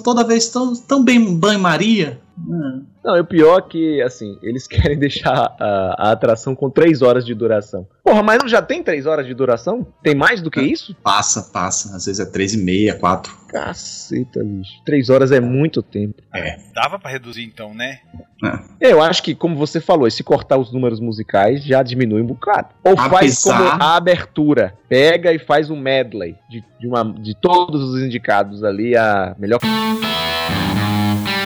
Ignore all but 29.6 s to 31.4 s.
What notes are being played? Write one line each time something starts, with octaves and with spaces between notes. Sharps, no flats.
A3
B3 E5
E2 G2
G#2
G3